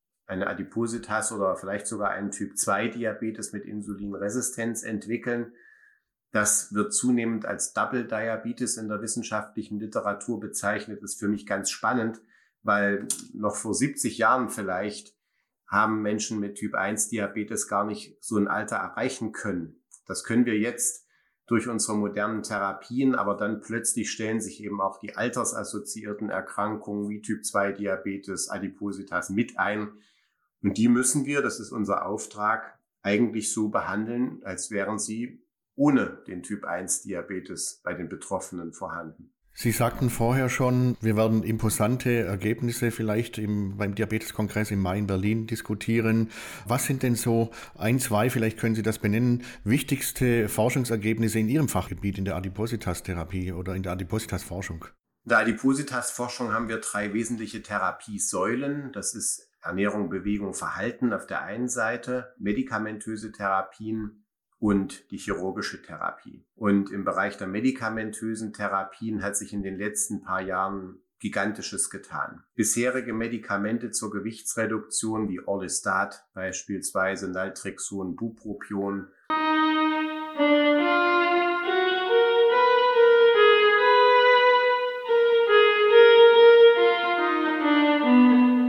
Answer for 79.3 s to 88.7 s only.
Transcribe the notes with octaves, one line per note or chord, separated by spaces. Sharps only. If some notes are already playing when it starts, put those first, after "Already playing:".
Already playing: D#4
D4
F4
F#4
A#4
B4
A#4
G#4
B4
A#4
G#4
A#4
A#4
F4
D#4
D4
B3